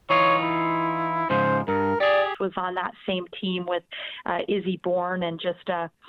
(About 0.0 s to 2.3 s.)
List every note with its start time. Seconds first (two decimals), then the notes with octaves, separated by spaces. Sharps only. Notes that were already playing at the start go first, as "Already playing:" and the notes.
0.10 E3 D#4 F4 C#5
0.42 E4
1.30 G#2 C#3 F3 C5
1.68 G2 A#4
2.00 G4 G#4 D5